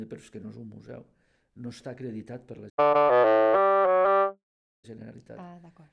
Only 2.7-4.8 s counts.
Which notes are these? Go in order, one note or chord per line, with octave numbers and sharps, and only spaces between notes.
D3
D3
B2
A2
G3
F#3
G3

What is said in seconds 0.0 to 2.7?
diu, però és que no és un museu, no està acreditat per la